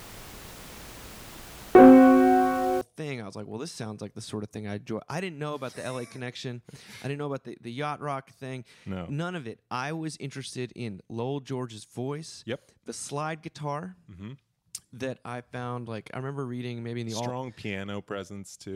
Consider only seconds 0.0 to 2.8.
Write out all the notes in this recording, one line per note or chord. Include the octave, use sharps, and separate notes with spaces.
C4 F#4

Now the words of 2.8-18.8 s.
thing. I was like, well, this sounds like the sort of thing I enjoy. I didn't know about the LA connection. I didn't know about the, the yacht rock thing. No. none of it. I was interested in Lowell George's voice. Yep. The slide guitar. Mm-hmm. That I found, like I remember reading maybe in the all, Strong piano presence too.